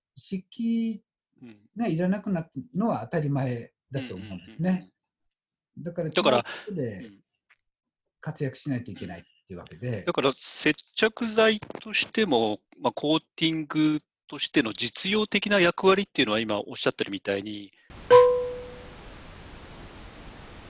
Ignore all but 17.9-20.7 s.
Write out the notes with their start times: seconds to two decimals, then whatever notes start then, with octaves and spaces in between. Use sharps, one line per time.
18.11 B4 B5 C6